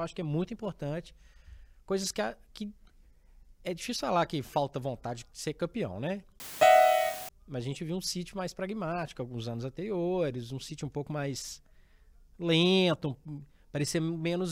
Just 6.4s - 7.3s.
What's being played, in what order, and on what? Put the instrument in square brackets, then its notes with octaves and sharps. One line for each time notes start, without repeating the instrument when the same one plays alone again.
[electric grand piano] D#5 E5 F#5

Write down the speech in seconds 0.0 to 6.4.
acho que é muito importante. Coisas que, a, que é difícil falar que falta vontade de ser campeão, né?